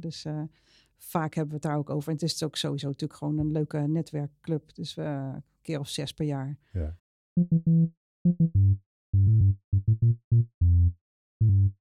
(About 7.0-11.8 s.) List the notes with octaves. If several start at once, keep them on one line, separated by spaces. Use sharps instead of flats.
F3
E3
E3
F3
E3
G2
G2
A2
G2
G2
A2
A#2
A#2
F2
A2
G2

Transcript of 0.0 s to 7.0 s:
Dus vaak hebben we het daar ook over. En het is ook sowieso natuurlijk gewoon een leuke netwerkclub. Dus we een keer of zes per jaar ja.